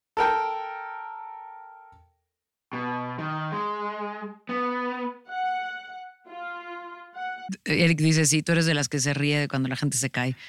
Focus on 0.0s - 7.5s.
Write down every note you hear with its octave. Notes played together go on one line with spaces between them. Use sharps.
A4 A#4 G5
B2
D#3
G#3
B3
F#5
F4
F#5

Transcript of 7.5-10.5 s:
Eric dice: Sí, tú eres de las que se ríe cuando la gente se cae.